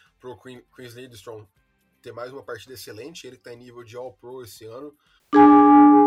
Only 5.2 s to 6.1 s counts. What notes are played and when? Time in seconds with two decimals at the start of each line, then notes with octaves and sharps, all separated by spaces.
5.33 D4 G#4 G#5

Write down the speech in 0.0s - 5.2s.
pro Chris Lidstrom ter mais uma partida excelente. Ele que tá em nível de All-Pro esse ano.